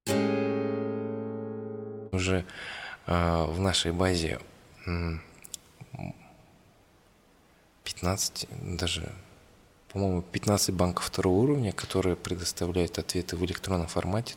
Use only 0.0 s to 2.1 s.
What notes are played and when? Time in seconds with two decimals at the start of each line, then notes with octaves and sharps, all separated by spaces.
0.07 A2 G#3 C#4 G4 G#4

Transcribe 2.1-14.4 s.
уже э, в нашей базе 15, даже, по-моему, 15 банков второго уровня, которые предоставляют ответы в электронном формате,